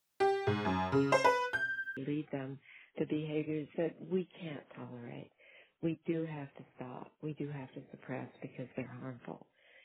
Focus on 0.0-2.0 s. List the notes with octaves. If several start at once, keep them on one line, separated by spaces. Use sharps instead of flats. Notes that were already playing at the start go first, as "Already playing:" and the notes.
G4
G#2
F#2
C#3
C5
B4
G6